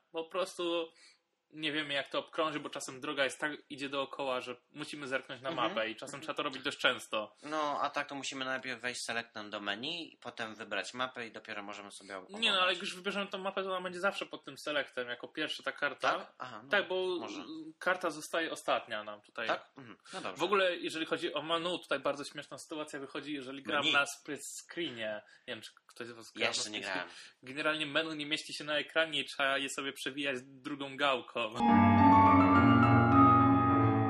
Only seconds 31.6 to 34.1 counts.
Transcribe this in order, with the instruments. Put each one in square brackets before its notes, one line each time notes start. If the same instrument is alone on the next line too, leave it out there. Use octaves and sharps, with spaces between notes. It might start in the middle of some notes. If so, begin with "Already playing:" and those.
Already playing: [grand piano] A#3 G#5
G2
F#2 A5
C#6
F#2 D6
E6
A#2 F6
A#2 E6
F#2 D#6
F#2
A2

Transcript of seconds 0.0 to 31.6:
Po prostu nie wiemy, jak to obkrążyć, bo czasem droga jest tak, idzie dookoła, że musimy zerknąć na Mhm. mapę i czasem trzeba to robić dość często. No, a tak to musimy najpierw wejść selectem do menu, potem wybrać mapę i dopiero możemy sobie oglądać. Nie no, ale jak już wybierzemy tą mapę, to ona będzie zawsze pod tym selectem, jako pierwsza ta karta. Tak? Aha, no, Tak, bo może. karta zostaje ostatnia nam tutaj. Tak? Mhm. No dobrze. W ogóle, jeżeli chodzi o menu, tutaj bardzo śmieszna sytuacja wychodzi, jeżeli gram Menu. na split screenie. Nie wiem, czy ktoś z Was grał na Jeszcze nie grałem. Generalnie menu nie mieści się na ekranie i trzeba je sobie przewijać drugą gałką.